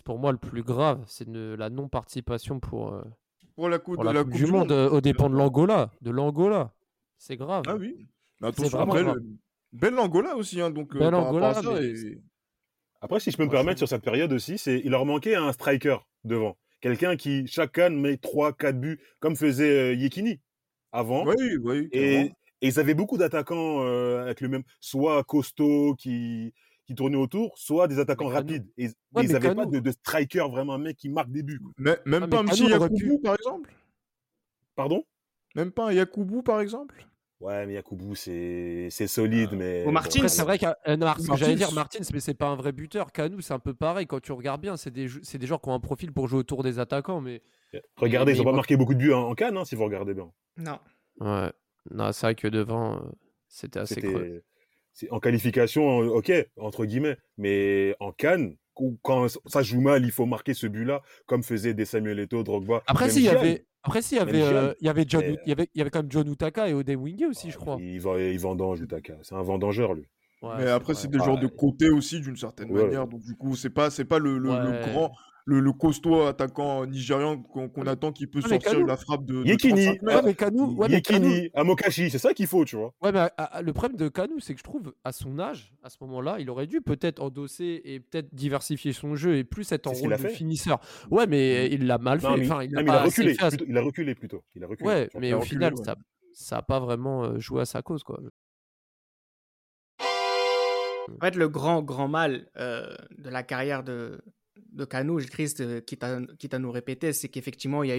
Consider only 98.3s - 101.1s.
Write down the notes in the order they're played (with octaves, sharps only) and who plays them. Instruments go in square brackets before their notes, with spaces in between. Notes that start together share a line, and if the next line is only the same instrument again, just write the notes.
[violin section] G4 B4 F5 C6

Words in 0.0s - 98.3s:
Pour moi, le plus grave, c'est la non-participation pour, euh, Pour la coupe, pour de la, la Coupe du Monde, euh, au dépens de l'Angola. De l'Angola. C'est grave. Ah oui. Mais C'est attention, vraiment après, grave. le... belle Angola aussi, hein, donc euh, Belle Angola, mais et- Après, si je peux me permettre sur cette période aussi, c'est il leur manquait un striker devant. Quelqu'un qui, chaque canne, met 3 4 buts, comme faisait euh, Yekini avant. Oui, oui. et, ils avaient beaucoup d'attaquants euh, avec le même, soit costaud qui, qui tournaient autour, soit des attaquants Mais rapides. Et, Ouais, ils n'avaient pas de, de striker vraiment, un mec qui marque des buts. quoi. Mais, même Ah, pas un mais petit Yakubu, pu- par exemple Pardon? Même pas un Yakubu, par exemple Ouais, mais Yakubu, c'est c'est solide, mais... Ou Martins. Après, c'est vrai qu'un euh, j'allais dire Martins, mais c'est pas un vrai buteur. Canu, c'est un peu pareil. Quand tu regardes bien, c'est des, des gens qui ont un profil pour jouer autour des attaquants. Mais Regardez, Mais- ils ont mais pas moi- marqué beaucoup de buts en, en Cannes, hein, si vous regardez bien. Non. ouais, non, c'est vrai que devant, euh, c'était assez creux. C'est en qualification, ok, entre guillemets, mais en Cannes, où- quand ça joue mal, il faut marquer ce but-là, comme faisaient des Samuel Eto'o, Drogba. Après, même si, il y avait, après, si, il y avait, euh, il y avait John, Mais- il y avait, il y avait quand même John Utaka et Odem Wingé aussi, je crois. Il, il vendange, Utaka. C'est un vendangeur, lui. Ouais, Mais après, c'est des Ah, genres de ouais. côté aussi, d'une certaine Ouais. manière. Donc, du coup, c'est pas, c'est pas le, le, le Ouais. grand, le, le costaud attaquant nigérian qu'on qu'on attend qui peut Ah, sortir Kanu- la frappe de, de Yekini. 35 Ouais, mais Kanu, Yekini, Amokashi, c'est ça qu'il faut, tu vois. Ouais, mais ah, ah, le problème de Kanu, c'est que je trouve, à son âge, à ce moment-là, il aurait dû peut-être endosser et peut-être diversifier son jeu et plus être en rôle de fait. finisseur. Ouais, mais il l'a mal fait. Non, mais, enfin, il non, a mais pas il a assez reculé. fait à- plutôt. il a reculé plutôt. Il a reculé. Ouais, mais il a au reculé, final, ouais. ça ça a pas vraiment euh, joué à sa cause, quoi.